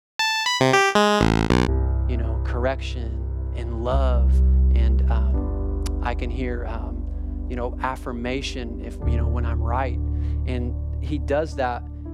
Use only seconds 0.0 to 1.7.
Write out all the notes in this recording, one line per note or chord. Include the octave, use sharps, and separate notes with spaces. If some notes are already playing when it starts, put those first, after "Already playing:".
A5
B5
C3
G4
G#3
A1
B1